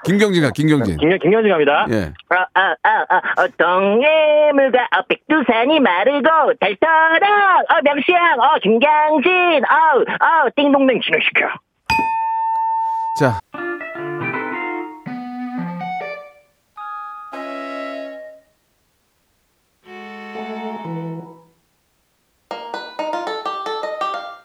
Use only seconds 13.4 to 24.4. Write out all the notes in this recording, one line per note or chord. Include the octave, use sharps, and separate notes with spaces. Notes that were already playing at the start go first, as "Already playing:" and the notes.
D4 F4
E5
D3 F4
B2 E3 A3 G4 G5
C4 D#4 E4 A4 B4
D#4 F4 F#4 A4 F5
B3
F3
F#5
D5
G#5 D#6 F6
C#4 F4 B4 D#5 E5 G#5
G#3 F#4 A4
A3 F#5 G#5 A#5
E3 B4
A#3
B4
D#4
F4
A4
G4
A4
D#5
G4
F5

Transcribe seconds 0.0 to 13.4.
김경진아, 김경진. 김, 김현진 갑니다. 예. 아, 아, 아, 아, 어, 동해물과 어, 백두산이 마르고 달떠락 어, 명수 형 어, 김강진 어, 어, 띵동댕 진행시켜. 자,